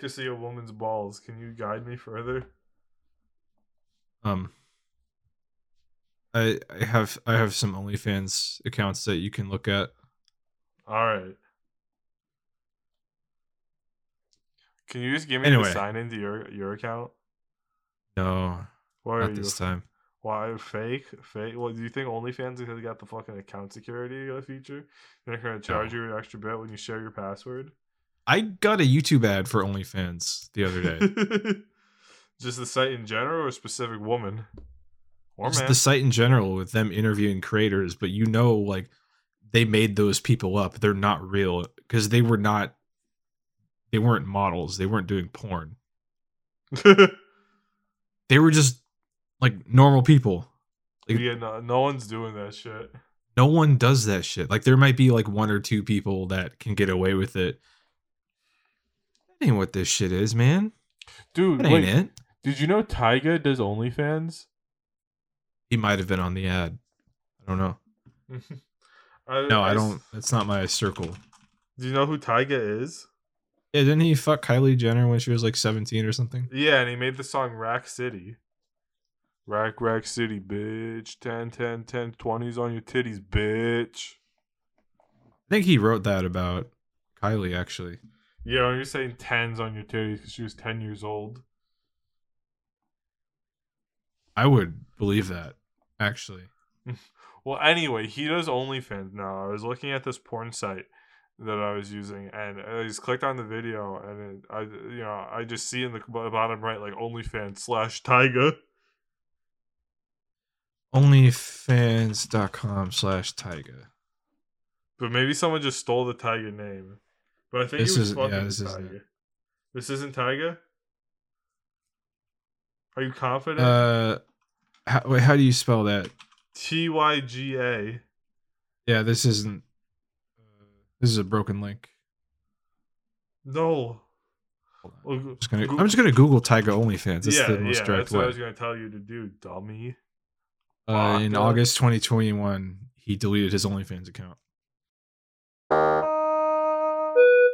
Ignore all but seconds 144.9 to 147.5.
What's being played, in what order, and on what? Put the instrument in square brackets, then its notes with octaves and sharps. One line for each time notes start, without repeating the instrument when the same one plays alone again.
[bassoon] D#2
D#4
[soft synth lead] B4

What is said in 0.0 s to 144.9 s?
to see a woman's balls. Can you guide me further? um, I I have I have some OnlyFans accounts that you can look at. All right. Can you just give me Anyway. the sign into your your account? No, Why are not you this time. Why fake? Fake? Well, do you think OnlyFans has got the fucking account security feature? They're gonna charge you an extra bit when you share your password. I got a YouTube ad for OnlyFans the other day. Just the site in general, or a specific woman, or Just man? the site in general with them interviewing creators, but you know, like they made those people up. They're not real because they were not. They weren't models. They weren't doing porn. They were just like normal people. yeah, no, no one's doing that shit. No one does that shit. Like there might be like one or two people that can get away with it. That ain't what this shit is, man. Dude, That ain't wait, it. did you know Tyga does OnlyFans? He might have been on the ad. I don't know. I, No, I don't. That's not my circle. Do you know who Tyga is? Yeah, didn't he fuck Kylie Jenner when she was like 17 or something? Yeah, and he made the song Rack City. Rack, Rack City, bitch. 10, 10, 10, 20s on your titties, bitch. I think he wrote that about Kylie actually. Yeah, when you're saying 10s on your titties because she was 10 years old. I would believe that actually. Well, anyway, he does OnlyFans now. I was looking at this porn site that I was using, and I just clicked on the video, and it, I, you know, I just see in the bottom right like OnlyFans slash Tyga. Onlyfans.com slash Tyga. But maybe someone just stole the Tyga name. But I think This was is- yeah, this Tyga. isn't This isn't Tyga. Are you confident? Uh, how, wait, how do you spell that? T Y G A. Yeah, this isn't. uh, This is a broken link. No. Hold on. Well, I'm just gonna, I'm just gonna Google Tyga OnlyFans. That's yeah, the most yeah, direct that's what I was gonna tell you to do, dummy. Uh, in August 2021, he deleted his OnlyFans account.